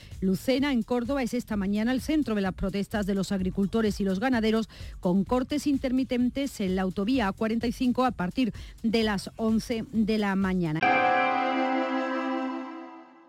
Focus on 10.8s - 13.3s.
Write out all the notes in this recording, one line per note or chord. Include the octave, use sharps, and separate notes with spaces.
C4 D4 E4 G#4 F#5 G5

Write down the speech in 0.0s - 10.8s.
Lucena, en Córdoba, es esta mañana el centro de las protestas de los agricultores y los ganaderos con cortes intermitentes en la autovía A45 a partir de las 11 de la mañana.